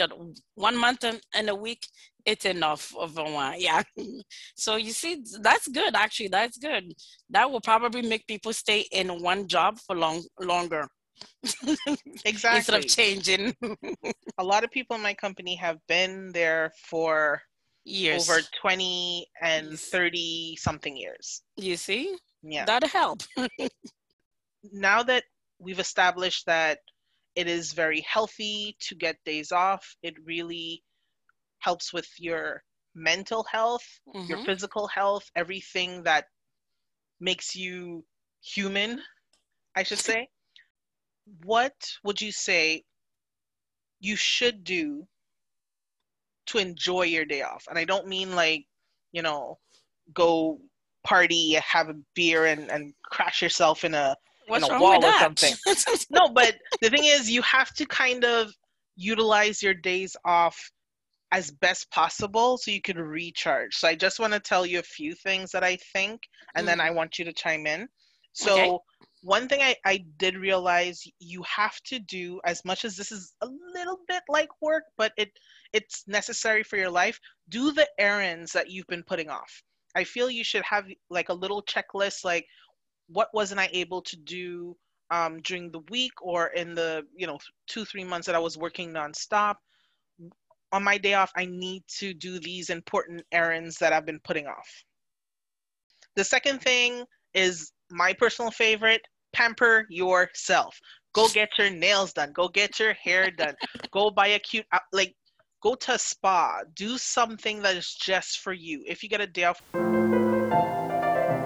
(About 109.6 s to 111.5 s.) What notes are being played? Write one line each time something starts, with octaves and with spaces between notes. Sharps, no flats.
A2 F3 C5
C5
B4
C5
C3 E3 F5 A5
D5 F5
D5 F5
C5 E5
C3 E3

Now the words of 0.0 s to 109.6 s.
that one month and a week it's enough of a one yeah. So you see that's good actually. That's good. That will probably make people stay in one job for long longer exactly. Instead of changing. A lot of people in my company have been there for years. over 20 and 30 something years. You see? Yeah. That'll help. Now that we've established that it is very healthy to get days off. It really helps with your mental health, mm-hmm. your physical health, everything that makes you human, I should say. What would you say you should do to enjoy your day off? And I don't mean like, you know, go party, have a beer and, and crash yourself in a What's wrong with that? something. no, but the thing is, you have to kind of utilize your days off as best possible so you can recharge. So I just want to tell you a few things that I think, and mm. then I want you to chime in. So okay. One thing I, I did realize you have to do as much as this is a little bit like work, but it it's necessary for your life. Do the errands that you've been putting off. I feel you should have like a little checklist, like what wasn't I able to do um, during the week or in the you know two three months that I was working nonstop. On my day off, I need to do these important errands that I've been putting off. The second thing is my personal favorite: pamper yourself. Go get your nails done. Go get your hair done. go buy a cute like go to a spa do something that is just for you if you get a day off